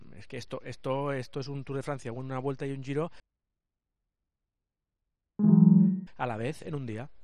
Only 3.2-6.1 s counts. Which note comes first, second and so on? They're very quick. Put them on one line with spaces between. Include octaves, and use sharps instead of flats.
G#3 E3 F#3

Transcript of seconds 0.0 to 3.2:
es que esto, esto, esto es un Tour de Francia, una vuelta y un giro